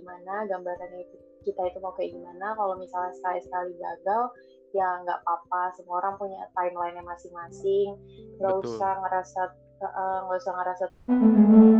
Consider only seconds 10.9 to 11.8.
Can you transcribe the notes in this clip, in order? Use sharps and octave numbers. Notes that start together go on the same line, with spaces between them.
B3
A3
G#3
A3